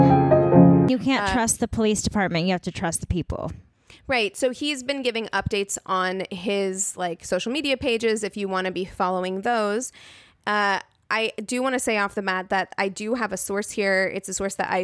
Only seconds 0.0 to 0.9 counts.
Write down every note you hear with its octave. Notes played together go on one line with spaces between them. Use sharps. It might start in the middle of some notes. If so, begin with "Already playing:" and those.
Already playing: F2 C#3 F3 G#5
G5
D#5
F2 C#3 F3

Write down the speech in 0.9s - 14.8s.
you can't trust the police department, you have to trust the people. Right. So he's been giving updates on his like social media pages if you want to be following those. Uh, I do want to say off the bat that I do have a source here. It's a source that I